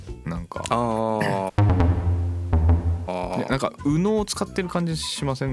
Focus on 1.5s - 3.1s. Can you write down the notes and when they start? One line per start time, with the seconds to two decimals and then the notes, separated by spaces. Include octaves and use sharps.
1.58 G#2
1.69 F#2
1.80 F2
2.53 E2
2.69 F2